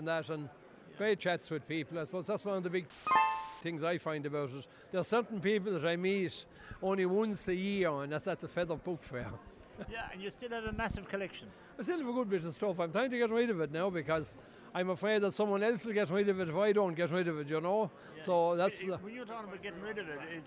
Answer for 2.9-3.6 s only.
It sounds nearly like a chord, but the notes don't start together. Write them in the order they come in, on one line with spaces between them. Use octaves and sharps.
D#6 C6 A5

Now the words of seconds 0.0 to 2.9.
and that, and great chats with people. I suppose that's one of the big